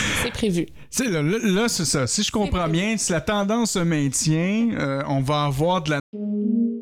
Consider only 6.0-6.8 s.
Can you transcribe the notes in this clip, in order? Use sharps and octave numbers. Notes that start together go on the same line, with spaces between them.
G#3
A#3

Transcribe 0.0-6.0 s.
C'est prévu. Là, là, là, c'est ça. Si je comprends bien, si la tendance se maintient, euh, on va avoir de la